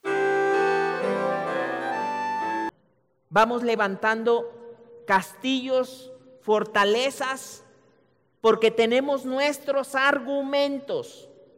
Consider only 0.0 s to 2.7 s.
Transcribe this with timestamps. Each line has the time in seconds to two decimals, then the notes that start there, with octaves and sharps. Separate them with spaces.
0.05 D3 G3 C4 E4 G4
0.51 E3 B3 F#4 A4
0.92 C5
0.98 F#2 E3 G3 B3 B4
1.14 C5
1.29 D5
1.44 C3 F#3 B3 E4 A4 C5
1.57 D5
1.80 G5
1.91 B2 G3 D4 A5
2.38 G2 F#3 A3 E4